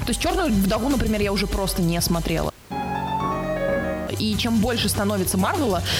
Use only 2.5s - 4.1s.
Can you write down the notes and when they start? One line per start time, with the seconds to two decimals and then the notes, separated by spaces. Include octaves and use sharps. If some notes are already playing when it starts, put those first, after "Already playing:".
2.70 D#2 C#3 F#3 G#5
2.83 G#5
2.95 A5
3.07 A5
3.20 F#1 F#2 D#3 C#6
3.32 D#5
3.43 D#5
3.56 C#5
3.68 D#2 D#3 F#3 C#5
3.84 D#5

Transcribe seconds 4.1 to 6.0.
И чем больше становится Марвела